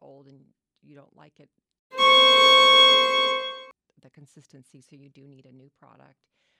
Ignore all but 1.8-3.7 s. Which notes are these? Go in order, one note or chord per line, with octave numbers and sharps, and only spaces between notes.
C5 C#6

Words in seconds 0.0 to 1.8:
old and you don't like it,